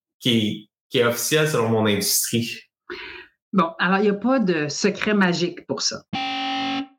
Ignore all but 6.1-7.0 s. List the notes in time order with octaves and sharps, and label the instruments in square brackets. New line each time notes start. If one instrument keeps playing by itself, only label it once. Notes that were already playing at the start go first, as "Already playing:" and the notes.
[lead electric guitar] C#4 G5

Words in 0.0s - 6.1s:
qui est, qui est officielle selon mon industrie? Bon, alors il n'y a pas de secret magique pour ça.